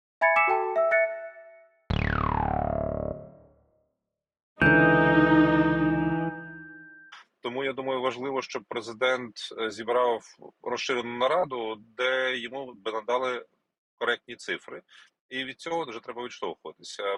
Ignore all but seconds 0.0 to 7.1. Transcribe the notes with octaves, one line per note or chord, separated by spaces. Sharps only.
E5 G#5 B5 G#6 A6 C#7
G#5 D6 E6 B6 C#7 E7
F#4 A4 G5 A5
E5 E6
E5 F#6 A6 C#7
D1
C#2 D3 E3 D#4 G6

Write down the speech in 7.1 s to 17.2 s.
Тому я думаю, важливо, щоб президент е, зібрав розширену нараду, де йому би надали коректні цифри, і від цього вже треба відштовхуватися.